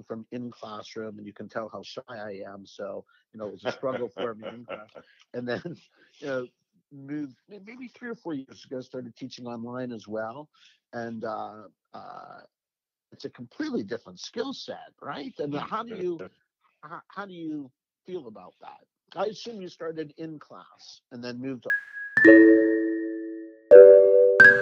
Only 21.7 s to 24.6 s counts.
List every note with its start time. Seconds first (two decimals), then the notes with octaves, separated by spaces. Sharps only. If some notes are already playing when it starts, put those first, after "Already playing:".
Already playing: G#6
22.17 A6
22.25 E4 A4 C#5 A#6
23.71 G4 B4 D5
24.40 G6
24.45 G#6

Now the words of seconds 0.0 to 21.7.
from in classroom, and you can tell how shy I am. So you know it was a struggle for me in class, and then you know moved maybe three or four years ago started teaching online as well, and uh, uh, it's a completely different skill set, right? And how do you how, how do you feel about that? I assume you started in class and then moved to